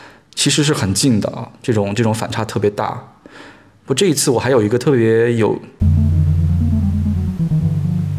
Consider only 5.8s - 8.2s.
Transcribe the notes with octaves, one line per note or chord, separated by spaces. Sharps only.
F2 D3 G#3
A3
D#3
D#3
E3
F3
A#3
A3
G3
G#3
G#3
F#3
F#3
E3
D#3
G2 D3 E3
F3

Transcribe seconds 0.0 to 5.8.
其实是很近的啊。这种这种反差特别大。我这一次我还有一个特别有，